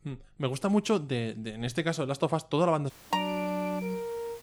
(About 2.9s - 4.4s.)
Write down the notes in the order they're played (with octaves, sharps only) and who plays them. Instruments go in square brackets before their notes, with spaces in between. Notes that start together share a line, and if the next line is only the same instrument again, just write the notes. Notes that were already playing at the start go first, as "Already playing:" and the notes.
[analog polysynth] F#3 D7 [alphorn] D4 [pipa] A#5
[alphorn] A#4